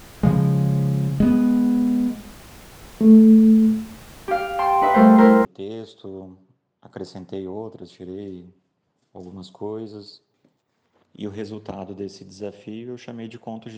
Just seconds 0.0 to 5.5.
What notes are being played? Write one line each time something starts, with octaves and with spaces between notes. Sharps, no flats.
C#3 F3 G#3
G#3 B3
A3
G4 F5
G5 A5 C6
D#4 B4 E5
G3 A3 A#4 C5
E4 A#4 C5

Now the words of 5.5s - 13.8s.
texto, acrescentei outras, tirei algumas coisas. E o resultado desse desafio eu chamei de contos de